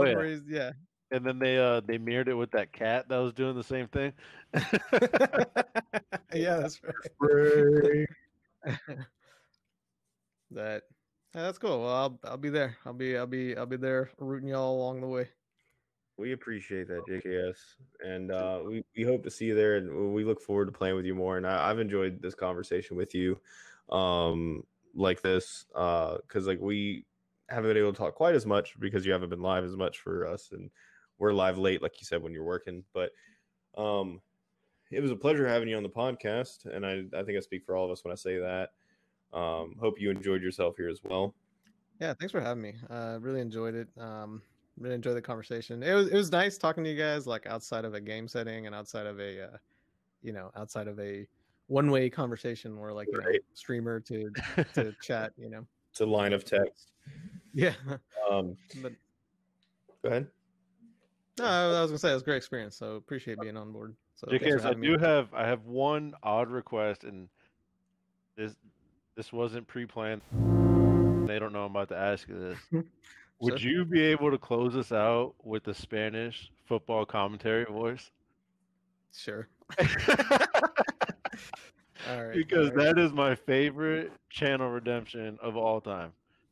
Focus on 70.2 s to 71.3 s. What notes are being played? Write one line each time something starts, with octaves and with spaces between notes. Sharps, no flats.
A1 F3